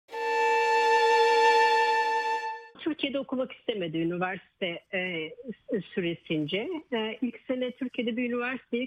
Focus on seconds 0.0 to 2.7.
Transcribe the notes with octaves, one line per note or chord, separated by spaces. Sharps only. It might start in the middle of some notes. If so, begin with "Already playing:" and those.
A#4 A5